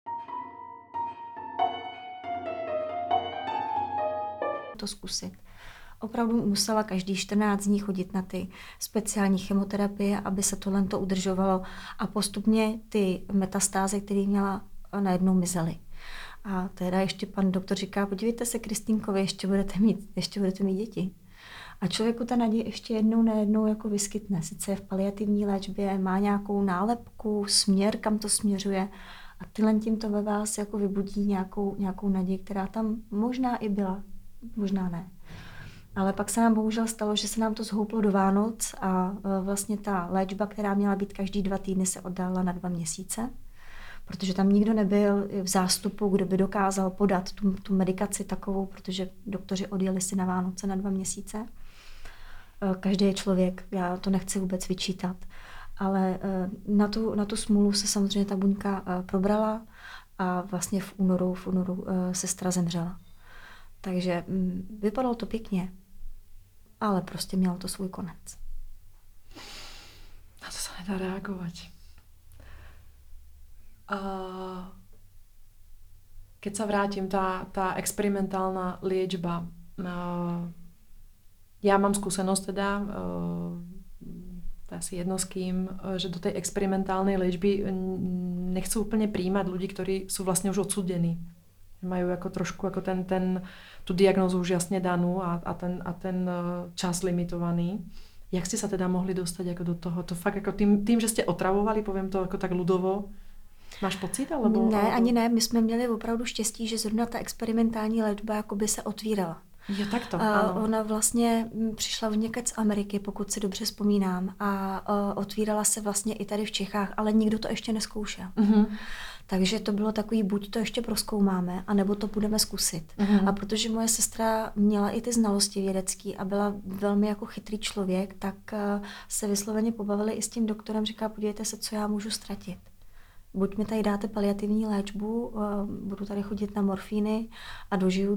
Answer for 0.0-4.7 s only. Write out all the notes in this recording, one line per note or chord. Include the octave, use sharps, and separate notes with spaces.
A#5
B5
A#5
A5
F#5
F5
F5
E5
D#5
F5
F#5
G5
A5
G#5
G#5
D#5
D5